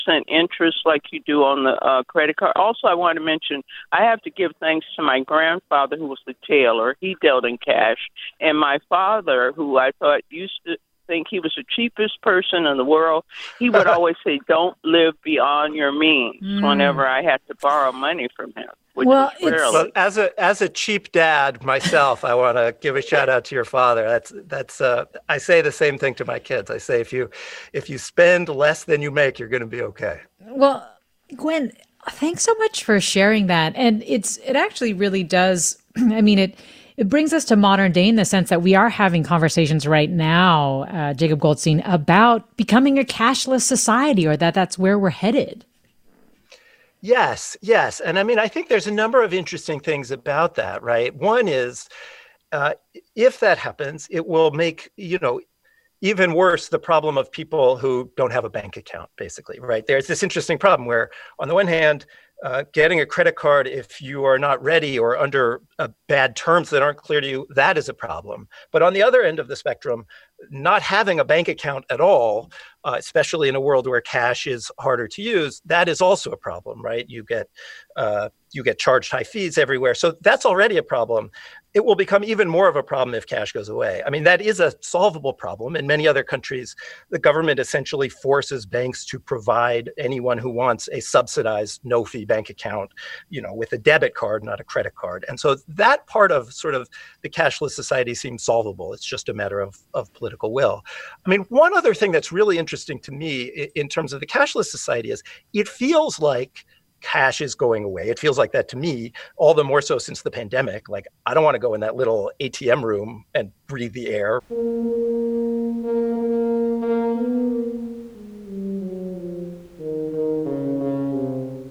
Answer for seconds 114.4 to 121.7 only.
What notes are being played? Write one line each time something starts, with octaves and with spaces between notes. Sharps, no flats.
A#3
A#3
A#3
A#3
A#3
B3
A#3
G#3
G3
F#3
F3
D#3
D#3
C#3
C#3
C3